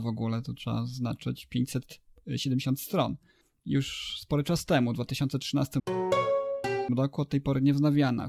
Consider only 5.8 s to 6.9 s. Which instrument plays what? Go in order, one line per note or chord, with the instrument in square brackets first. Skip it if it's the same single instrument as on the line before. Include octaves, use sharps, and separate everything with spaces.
[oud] F#3
C#5
G4